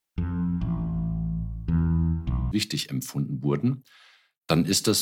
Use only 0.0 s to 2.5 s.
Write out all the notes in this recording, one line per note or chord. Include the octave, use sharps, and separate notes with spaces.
F2
A1
E2
B1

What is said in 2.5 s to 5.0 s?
wichtig empfunden wurden, dann ist das